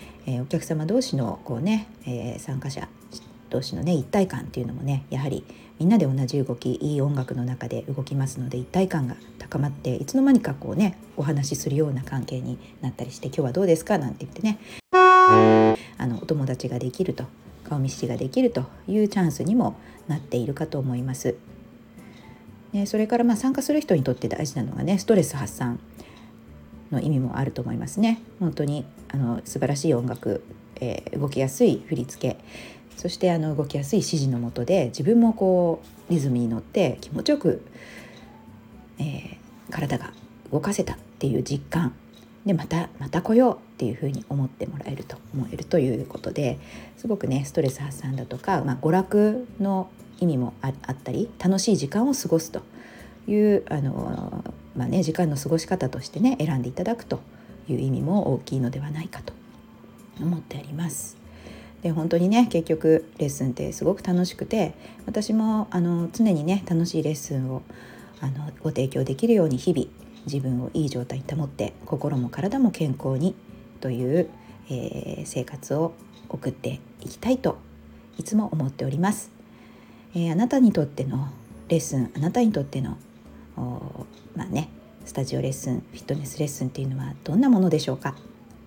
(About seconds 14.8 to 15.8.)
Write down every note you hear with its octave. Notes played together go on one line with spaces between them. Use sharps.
F#4
A2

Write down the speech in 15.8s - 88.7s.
あのお友達ができると顔見知りができるというチャンスにもなっているかと思います。ね、それからまあ参加する人にとって大事なのがねストレス発散の意味もあると思いますね。本当にあの素晴らしい音楽えー、動きやすい振り付けそしてあの動きやすい指示のもとで自分もこうリズムに乗って気持ちよく、えー、体が動かせたっていう実感でまたまた来ようっていうふうに思ってもらえると思えるということですごくねストレス発散だとか、まあ、娯楽の意味もあったり楽しい時間を過ごすというあの、まあね、時間の過ごし方としてね選んでいただくという意味も大きいのではないかと思ってあります。で本当にね結局レッスンってすごく楽しくて私もあの常にね楽しいレッスンをあのご提供できるように日々自分をいい状態に保って心も体も健康にという、えー、生活を送っていきたいといつも思っております。えー、あなたにとってのレッスンあなたにとってのまあねスタジオレッスンフィットネスレッスンっていうのはどんなものでしょうか。